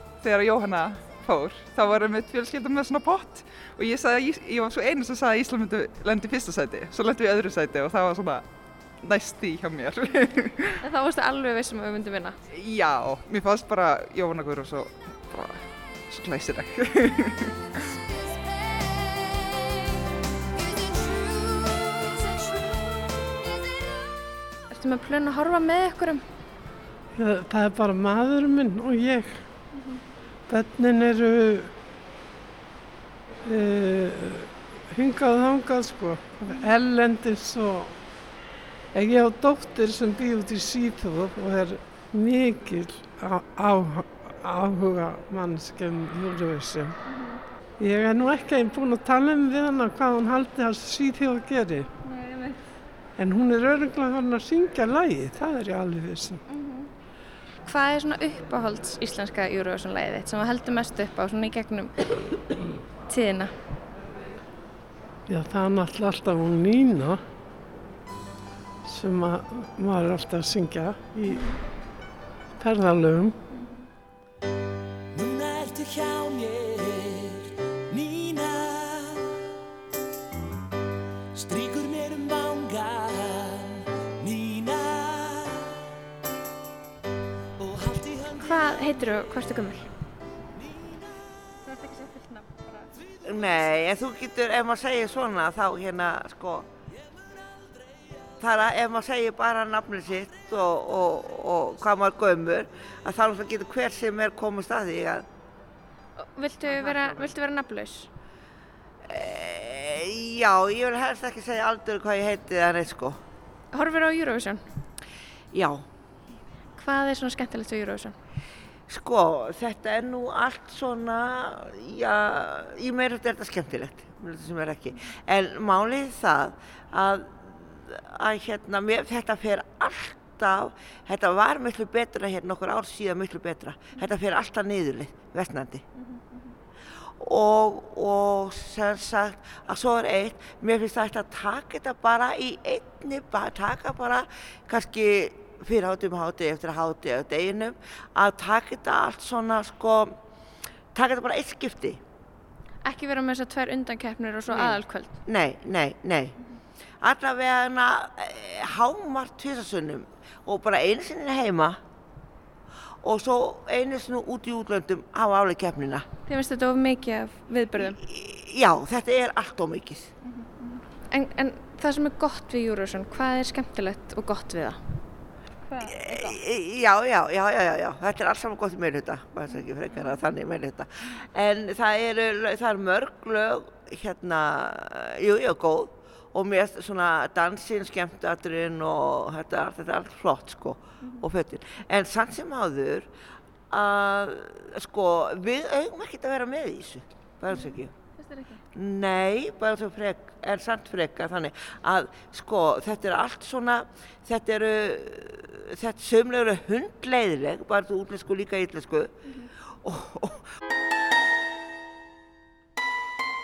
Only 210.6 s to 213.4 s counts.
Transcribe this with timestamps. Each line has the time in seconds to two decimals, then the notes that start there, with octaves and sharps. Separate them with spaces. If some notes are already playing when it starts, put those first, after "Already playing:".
Already playing: E4 G#4 C5
210.70 A#5
210.91 A5
211.11 A#5
212.77 B5
213.19 C6